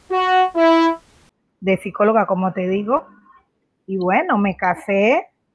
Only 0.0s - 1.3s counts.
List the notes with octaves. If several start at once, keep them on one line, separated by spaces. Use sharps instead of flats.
F#4
E4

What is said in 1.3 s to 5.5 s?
de psicóloga, como te digo. Y bueno, me casé,